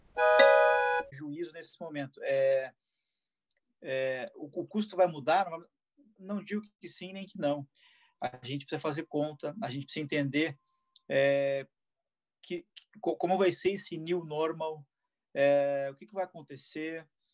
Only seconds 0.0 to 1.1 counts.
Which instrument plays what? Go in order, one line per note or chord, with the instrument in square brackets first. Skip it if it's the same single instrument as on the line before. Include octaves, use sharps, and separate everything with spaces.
[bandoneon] B4 G#5 [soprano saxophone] D#5
[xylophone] C#5 B6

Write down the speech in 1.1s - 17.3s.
juízo nesse momento. É, é, o, o custo vai mudar? Não digo que sim nem que não. A gente precisa fazer conta, a gente precisa entender é, que, como vai ser esse new normal, é, o que, que vai acontecer,